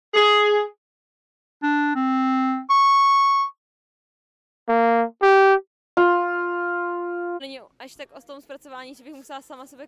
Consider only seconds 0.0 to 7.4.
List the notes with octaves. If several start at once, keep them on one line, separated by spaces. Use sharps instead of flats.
G#4
D4
C4
C#6
A#3
G4
F4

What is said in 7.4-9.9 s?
není až tak o tom zpracování, že bych musela sama sebe